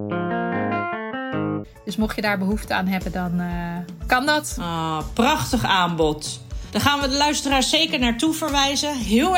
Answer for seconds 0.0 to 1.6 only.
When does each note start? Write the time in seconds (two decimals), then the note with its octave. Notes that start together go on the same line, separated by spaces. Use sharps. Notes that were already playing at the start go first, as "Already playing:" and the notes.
Already playing: G#2
0.11 F3
0.31 A#3
0.52 G#2 C4
0.72 F4
0.93 A3
1.13 C4
1.33 G#2 D#3